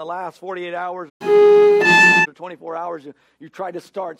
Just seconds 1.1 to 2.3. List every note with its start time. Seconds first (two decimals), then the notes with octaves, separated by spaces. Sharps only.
1.24 G#4
1.84 A5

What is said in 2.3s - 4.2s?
or 24 hours, you, you try to start